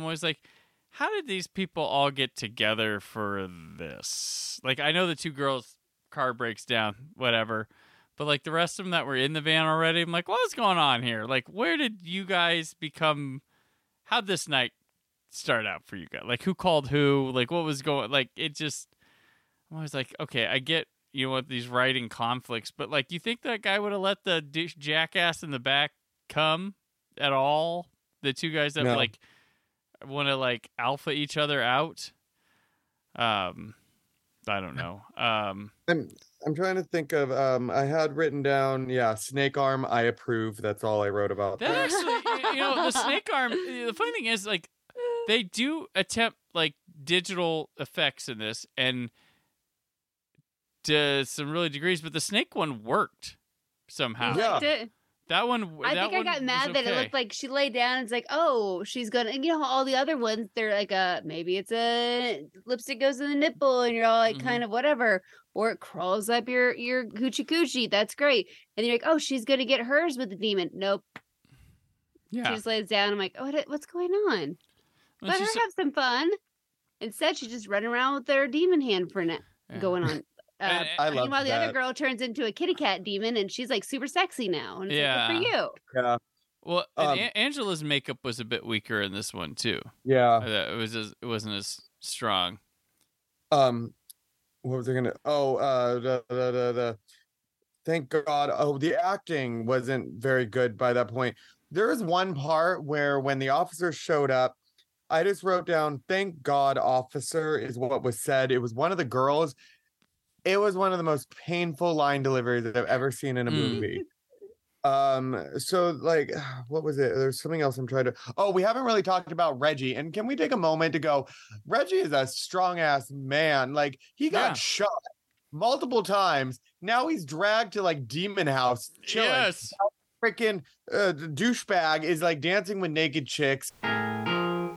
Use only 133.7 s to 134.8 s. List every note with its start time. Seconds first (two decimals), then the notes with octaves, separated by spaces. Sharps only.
133.83 A2 G#4 A#4
134.26 F3 G#4 A#4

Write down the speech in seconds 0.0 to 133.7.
always like. How did these people all get together for this? Like, I know the two girls' car breaks down, whatever. But like the rest of them that were in the van already, I'm like, what's going on here? Like, where did you guys become? How'd this night start out for you guys? Like, who called who? Like, what was going? Like, it just. I'm always like, okay, I get you know what these writing conflicts, but like, you think that guy would have let the jackass in the back come at all? The two guys that No. like want to like alpha each other out. Um, I don't know. Um. I'm I'm trying to think of um I had written down yeah snake arm I approve that's all I wrote about That that. actually, you know, the snake arm. The funny thing is, like, they do attempt like digital effects in this, and to some really degrees, but the snake one worked somehow. Yeah. Liked it. That one. I that think I got was mad that it looked like she laid down. And it's like, oh, she's gonna. And you know, all the other ones, they're like, uh, maybe it's a lipstick goes in the nipple, and you're all like, Mhm. kind of whatever, or it crawls up your your coochie coochie. That's great. And you're like, oh, she's gonna get hers with the demon. Nope. She just lays down. I'm like, oh, what, what's going on? And Let her she's- have some fun. Instead, she's just running around with her demon hand for na- Yeah. going on. Uh, And- I love meanwhile, the other girl turns into a kitty cat demon, and she's like super sexy now. And it's Yeah. like, good for you. Yeah. Well, and Um, A- Angela's makeup was a bit weaker in this one too. Yeah. It was as, it wasn't as strong. Um what was I gonna oh uh the, the, the, the thank God oh the acting wasn't very good by that point. There is one part where when the officer showed up, I just wrote down thank God officer is what was said. It was one of the girls. It was one of the most painful line deliveries that I've ever seen in a Mm. movie. Um, so like what was it? There's something else I'm trying to oh, we haven't really talked about Reggie. And can we take a moment to go? Reggie is a strong ass man. Like he got Yeah. shot multiple times. Now he's dragged to like demon house chilling. Yes. Freaking uh, douchebag is like dancing with naked chicks